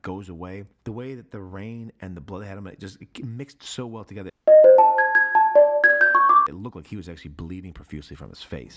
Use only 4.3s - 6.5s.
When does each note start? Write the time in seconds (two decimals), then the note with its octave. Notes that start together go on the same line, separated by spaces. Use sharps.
4.48 D#5
4.64 C5
4.78 A5
4.98 G#6
5.15 G#6
5.35 A5
5.55 D5
5.84 G#6
6.01 G6
6.15 C#6
6.29 D6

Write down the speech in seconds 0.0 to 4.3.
goes away. The way that the rain and the blood they had him, it just it mixed so well together.